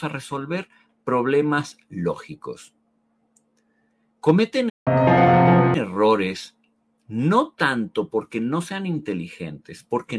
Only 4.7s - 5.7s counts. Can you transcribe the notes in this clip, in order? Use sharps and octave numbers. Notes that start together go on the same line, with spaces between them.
C3 D#5
D#5
F3 F5
F#5
C3
F3